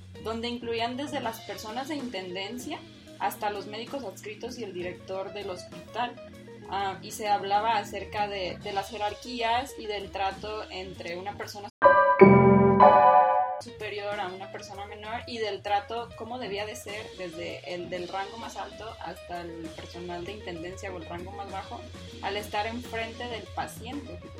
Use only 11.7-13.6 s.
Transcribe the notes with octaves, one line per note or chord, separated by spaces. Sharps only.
C#5 B5 D6 G6
F1 G3 C#7
C5 D5 F#5 G#5 B5